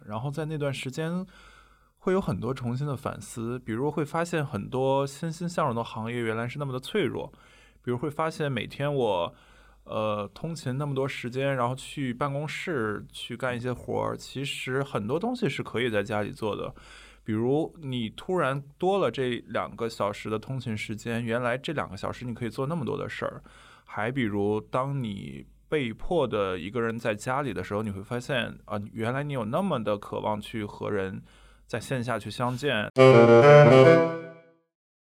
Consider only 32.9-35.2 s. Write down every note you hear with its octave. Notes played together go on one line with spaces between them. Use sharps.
C3
A#2
A#2
D3
A#2
C3
E3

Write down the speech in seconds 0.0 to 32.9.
然后在那段时间。会有很多重新的反思，比如会发现很多欣欣向荣的行业原来是那么的脆弱，比如会发现每天我呃通勤那么多时间，然后去办公室去干一些活儿，其实很多东西是可以在家里做的。比如你突然多了这两个小时的通勤时间，原来这两个小时你可以做那么多的事儿。还比如，当你被迫的一个人在家里的时候，你会发现啊，原来你有那么的渴望去和人在线下去相见。